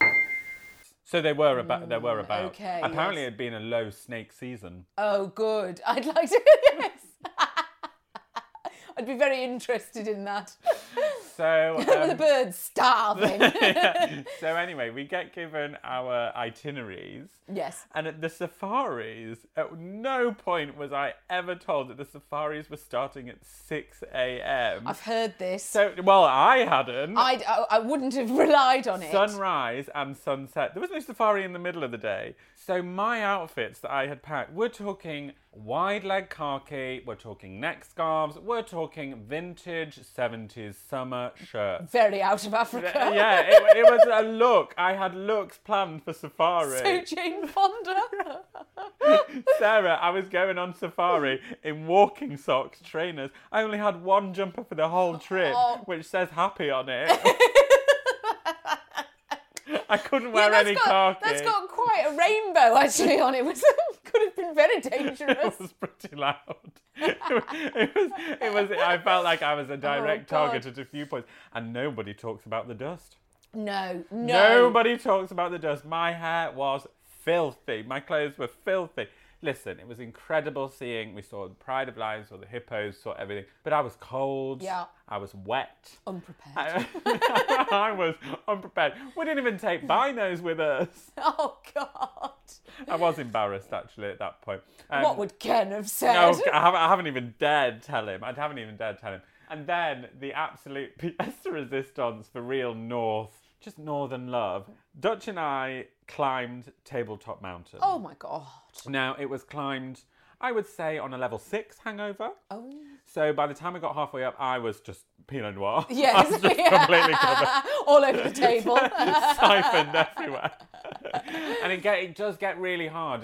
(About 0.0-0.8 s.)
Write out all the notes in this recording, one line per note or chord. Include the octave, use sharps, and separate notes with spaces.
C7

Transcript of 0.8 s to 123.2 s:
So they were about. There were about. Mm, okay, Apparently, yes. it had been a low snake season. Oh, good. I'd like to. Yes. I'd be very interested in that. So With the um, birds starving. so anyway, we get given our itineraries. yes. And at the safaris, at no point was I ever told that the safaris were starting at 6 a.m. I've heard this. So, well, I hadn't. I'd, I, I wouldn't have relied on it. Sunrise and sunset. There was no safari in the middle of the day. So my outfits that I had packed, we're talking wide leg khaki, we're talking neck scarves, we're talking vintage 70s summer shirts. Very out of Africa. yeah, it, it was a look. I had looks planned for safari. So Jane Fonda. Sarah, I was going on safari in walking socks, trainers. I only had one jumper for the whole trip, Oh. which says happy on it. I couldn't wear that's any got, khaki. That's got quite a rainbow actually on it. Was could have been very dangerous. it was pretty loud. It was, it was, I felt like I was a direct Oh, target at a few points. And nobody talks about the dust. No, no. Nobody talks about the dust. My hair was filthy. My clothes were filthy. Listen, it was incredible seeing. We saw the Pride of Lions, saw the hippos, saw everything. But I was cold. Yeah. I was wet. Unprepared. I, I was unprepared. We didn't even take binos with us. oh God. I was embarrassed actually at that point. Um, what would Ken have said? No, I haven't, I haven't even dared tell him. I haven't even dared tell him. And then the absolute pièce de resistance for real North, just Northern love. Dutch and I climbed Tabletop Mountain. Oh my God. Now, it was climbed, I would say, on a level six hangover. Oh. So by the time we got halfway up, I was just Pinot Noir. Yes. I completely covered All over the table. siphoned everywhere. and it, get, it does get really hard.